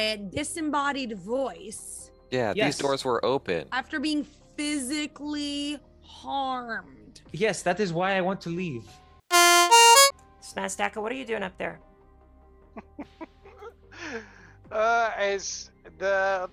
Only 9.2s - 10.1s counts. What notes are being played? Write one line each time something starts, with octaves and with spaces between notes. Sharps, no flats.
F4
A#4
C#5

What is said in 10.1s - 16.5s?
Snazdaka, what are you doing up there? Uh, is the